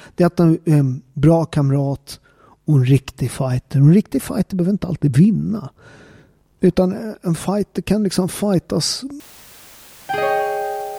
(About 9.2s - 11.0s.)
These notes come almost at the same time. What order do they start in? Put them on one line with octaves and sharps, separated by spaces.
G5 G#4 D#5 C#5